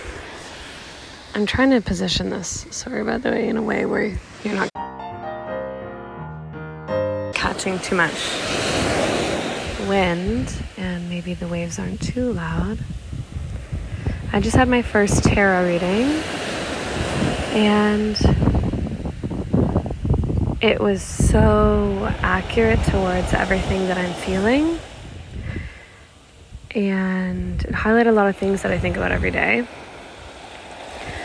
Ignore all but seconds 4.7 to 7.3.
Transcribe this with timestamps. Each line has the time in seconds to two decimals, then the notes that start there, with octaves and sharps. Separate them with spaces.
4.75 C2 G5 A#5
4.99 F5 A5
5.11 A#2
5.23 D#5 G5
5.46 C2 C5 D#5
5.81 A#2
6.17 D#2
6.53 D#3
6.88 G2 C5 D#5